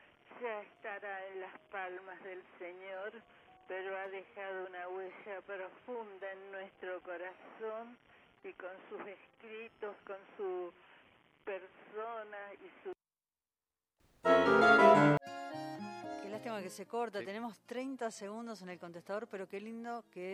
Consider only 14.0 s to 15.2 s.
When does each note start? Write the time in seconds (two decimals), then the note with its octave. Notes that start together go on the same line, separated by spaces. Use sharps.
14.24 F2 C#4 A#4 C5 E5
14.45 C#3 A3 G4 G#4 A#4 B4
14.61 A2 C#4 G#4 F5
14.79 G3 G#3 B4 E5
14.94 D3